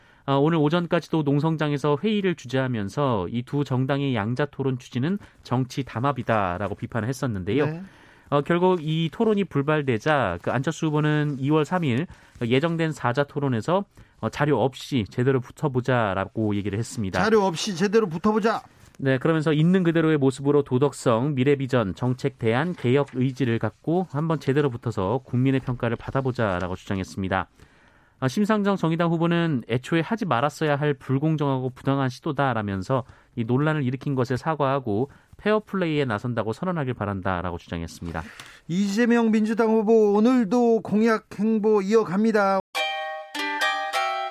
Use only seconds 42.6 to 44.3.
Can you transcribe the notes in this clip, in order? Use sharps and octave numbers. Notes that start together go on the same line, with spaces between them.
D#5 E5 G5 C#6
D4 G4
D#5 G5 G#5 D6
F#4 E5 F5 G5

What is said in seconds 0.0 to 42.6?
아, 오늘 오전까지도 농성장에서 회의를 주재하면서 이 두 정당의 양자 토론 추진은 정치 담합이다라고 비판을 했었는데요. 네. 어, 결국 이 토론이 불발되자 그 안철수 후보는 2월 3일 예정된 사자 토론에서 어, 자료 없이 제대로 붙어보자라고 얘기를 했습니다. 자료 없이 제대로 붙어보자. 네, 그러면서 있는 그대로의 모습으로 도덕성, 미래 비전, 정책 대안, 개혁 의지를 갖고 한번 제대로 붙어서 국민의 평가를 받아보자라고 주장했습니다. 아, 심상정 정의당 후보는 애초에 하지 말았어야 할 불공정하고 부당한 시도다라면서 이 논란을 일으킨 것에 사과하고 페어플레이에 나선다고 선언하길 바란다라고 주장했습니다. 이재명 민주당 후보 오늘도 공약 행보 이어갑니다.